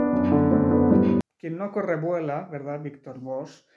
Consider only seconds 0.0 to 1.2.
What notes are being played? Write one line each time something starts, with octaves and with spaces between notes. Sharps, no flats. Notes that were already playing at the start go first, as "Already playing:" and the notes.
Already playing: B3 D4
F#2
D3
F#2 A3 C4
D3 B3 D4
A2 G3 B3